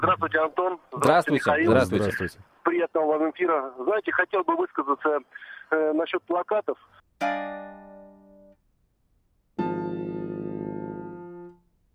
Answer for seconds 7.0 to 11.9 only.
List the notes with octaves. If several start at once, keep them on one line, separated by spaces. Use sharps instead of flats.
G3 D4 D5 D#5 F5 G#5
G#1 F3 A5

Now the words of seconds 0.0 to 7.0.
Здравствуйте, Антон. Здравствуйте. Здравствуйте. Здравствуйте. Приятного вам эфира. Знаете, хотел бы высказаться э, насчет плакатов.